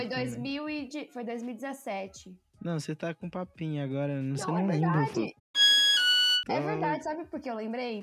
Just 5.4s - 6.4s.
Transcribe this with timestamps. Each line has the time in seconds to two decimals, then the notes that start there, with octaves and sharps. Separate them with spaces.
5.57 G#6
5.96 F#6